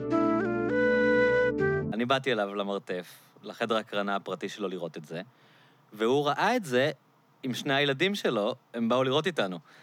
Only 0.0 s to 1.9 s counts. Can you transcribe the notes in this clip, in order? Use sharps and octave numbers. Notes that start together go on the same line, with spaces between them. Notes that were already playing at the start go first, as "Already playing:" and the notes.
Already playing: C2 B2 A3 D4 A4
E4
G4
F4
B4
G1 F2 D3 A3 G4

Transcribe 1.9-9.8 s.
אני באתי אליו למרתף, לחדר הקרנה הפרטי שלו לראות את זה, והוא ראה את זה עם שני הילדים שלו, הם באו לראות איתנו.